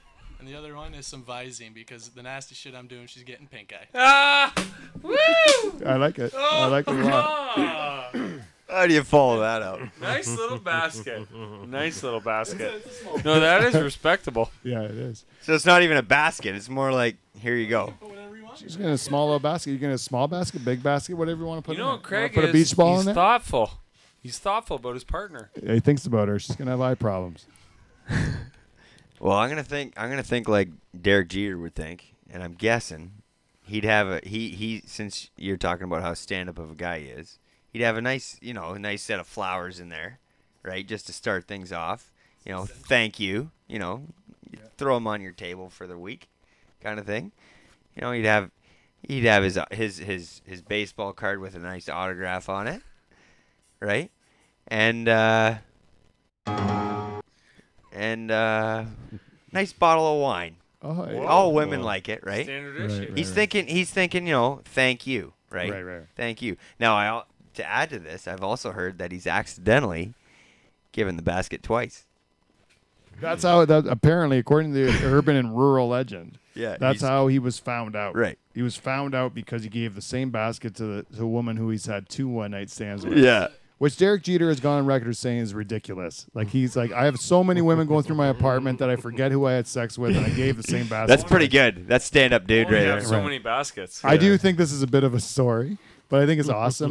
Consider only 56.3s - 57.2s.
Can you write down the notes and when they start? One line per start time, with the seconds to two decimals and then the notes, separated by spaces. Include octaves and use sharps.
56.47 G#2
56.58 G2
56.68 G#2